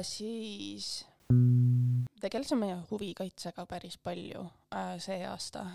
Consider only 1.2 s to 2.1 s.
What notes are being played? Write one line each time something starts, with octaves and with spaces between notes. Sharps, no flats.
B2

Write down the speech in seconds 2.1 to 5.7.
tegelesime huvikaitsega päris palju äh, see aasta.